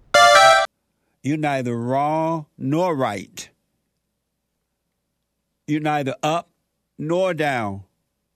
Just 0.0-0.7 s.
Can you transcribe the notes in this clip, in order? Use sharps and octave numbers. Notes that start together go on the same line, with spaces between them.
D5 F5
E5 G5